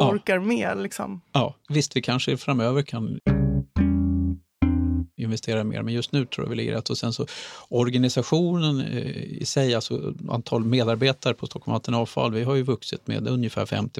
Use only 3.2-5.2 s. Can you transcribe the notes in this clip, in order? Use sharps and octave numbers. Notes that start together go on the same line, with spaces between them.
C2 C#3 G3
E2 G3 C#4
E2 C4 D4